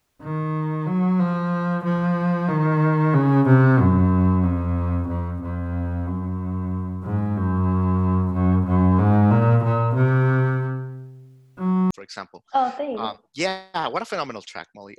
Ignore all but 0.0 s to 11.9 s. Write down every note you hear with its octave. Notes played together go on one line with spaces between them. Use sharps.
D#3
F#3
F3
F3
D#3
C#3
C3
F#2
F2
F2
F2
F#2
G#2
F#2
F#2
F#2
G#2
A#2
A#2
C3
F#3